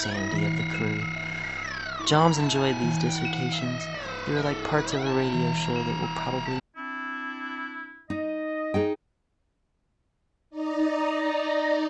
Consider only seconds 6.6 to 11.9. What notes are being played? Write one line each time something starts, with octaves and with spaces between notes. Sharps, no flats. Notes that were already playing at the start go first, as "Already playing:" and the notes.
C4 D4 E4
D#4 D#5
D#4 G#4 G5
D#4 D5 D#5 A#5